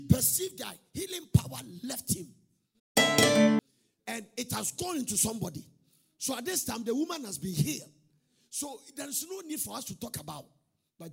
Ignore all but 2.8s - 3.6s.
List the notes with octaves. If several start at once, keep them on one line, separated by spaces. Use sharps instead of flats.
D3 E5
E5
D5
A3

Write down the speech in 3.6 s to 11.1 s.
and it has gone into somebody. So at this time, the woman has been healed. So there is no need for us to talk about. But